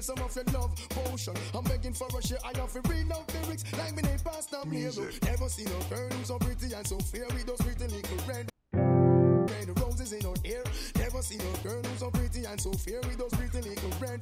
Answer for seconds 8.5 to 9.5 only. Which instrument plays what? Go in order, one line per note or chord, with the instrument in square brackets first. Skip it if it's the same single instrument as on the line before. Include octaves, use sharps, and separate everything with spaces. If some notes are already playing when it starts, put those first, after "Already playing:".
[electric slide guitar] G2 C3 [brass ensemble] F3 G3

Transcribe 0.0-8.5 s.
Some of your love potion. I'm begging for a share. I have to read out lyrics like me name Pastor Blair. Never seen a girl who's so pretty and so fair with those pretty little red,